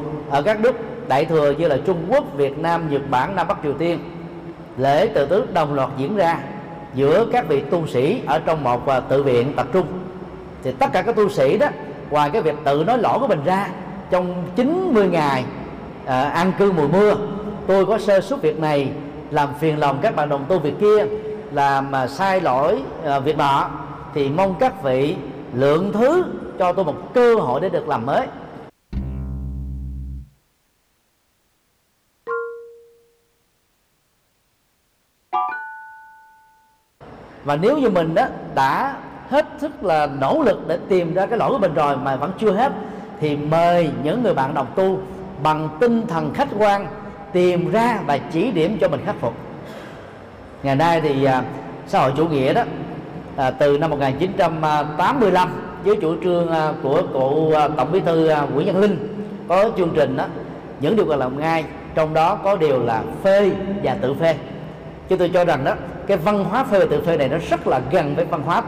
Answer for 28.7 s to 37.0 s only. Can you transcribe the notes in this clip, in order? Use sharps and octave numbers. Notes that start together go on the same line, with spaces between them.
C2 C#3
A#4 C6 C#6 F6
F#5 G#5 B5 D6
A5 F#6